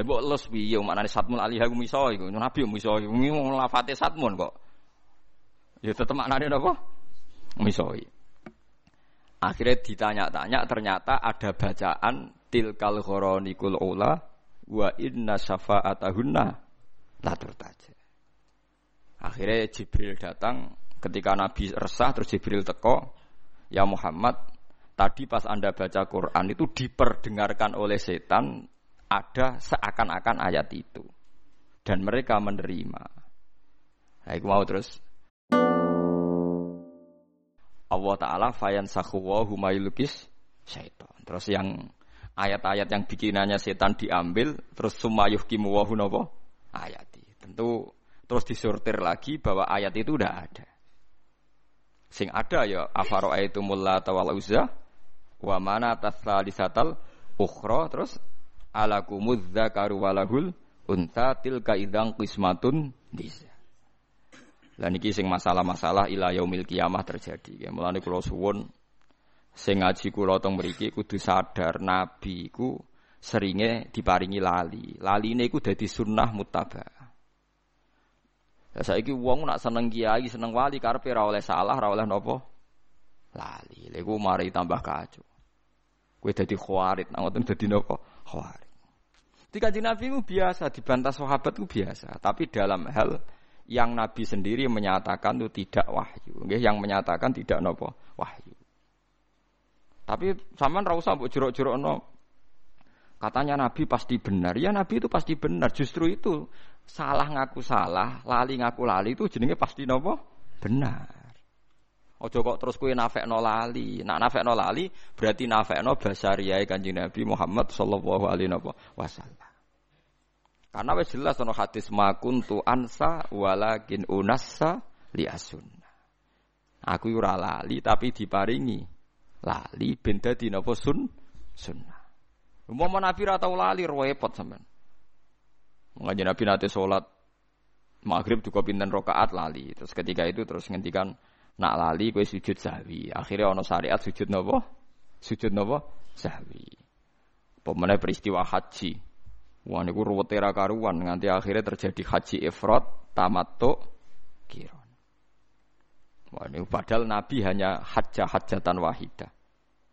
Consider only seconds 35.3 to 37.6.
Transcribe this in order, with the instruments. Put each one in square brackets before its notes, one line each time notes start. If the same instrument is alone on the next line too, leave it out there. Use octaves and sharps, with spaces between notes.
[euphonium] F2 [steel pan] B3 [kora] D4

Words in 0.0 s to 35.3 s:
Mbok les piye maknane Syatmul alihah misoi. Nabi misoi. Ngomong lafate Satmun kok. Ya tetep maknanya apa? Misoi. Akhirnya ditanya-tanya ternyata ada bacaan tilkal khoronikul ula wa inna syafa'atahunna la turtaja. Akhirnya Jibril datang ketika Nabi resah terus Jibril teko, "Ya Muhammad, tadi pas Anda baca Quran itu diperdengarkan oleh setan ada seakan-akan ayat itu." Dan mereka menerima. Nah, mau terus